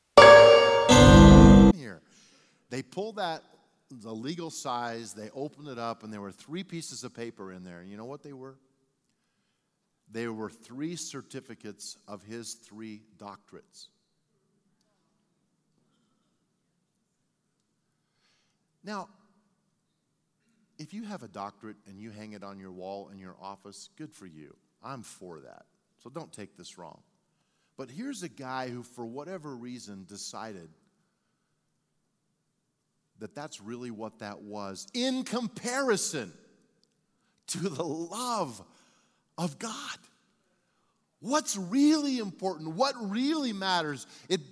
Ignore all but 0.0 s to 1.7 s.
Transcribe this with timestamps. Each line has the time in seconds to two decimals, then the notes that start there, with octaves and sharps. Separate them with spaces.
0.18 A#4 C#5 D5
0.89 G1 C2 B3 D4 C5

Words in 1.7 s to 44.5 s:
here? They pulled that, the legal size, they opened it up, and there were three pieces of paper in there. And you know what they were? They were three certificates of his three doctorates. Now, if you have a doctorate and you hang it on your wall in your office, good for you. I'm for that. So don't take this wrong. But here's a guy who, for whatever reason, decided that that's really what that was in comparison to the love of God. What's really important, what really matters, it